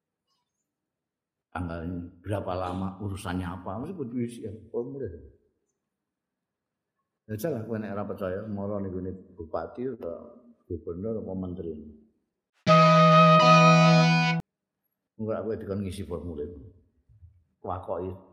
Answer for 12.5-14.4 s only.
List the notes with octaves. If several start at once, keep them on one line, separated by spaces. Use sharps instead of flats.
E3 D#5
E3 F#5 B5